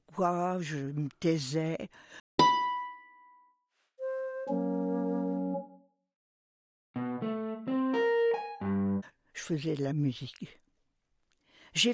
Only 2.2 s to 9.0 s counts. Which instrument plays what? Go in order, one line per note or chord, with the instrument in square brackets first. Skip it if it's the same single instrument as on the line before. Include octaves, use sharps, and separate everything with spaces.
[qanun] B5
[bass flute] C5
[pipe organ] F#3 C#4 [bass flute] A#3
[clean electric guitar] B2
A3
C4
A#4
G#5
G2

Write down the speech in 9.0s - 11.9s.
je faisais de la musique. J'ai